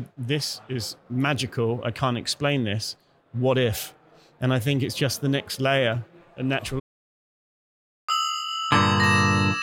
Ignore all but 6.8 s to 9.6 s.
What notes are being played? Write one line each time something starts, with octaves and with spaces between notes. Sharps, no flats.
D#6 E6 F#7
G2 A#2 D3 D6 E6 G#6
A#6 E7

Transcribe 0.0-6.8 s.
This is magical. I can't explain this. What if? And I think it's just the next layer, a natural.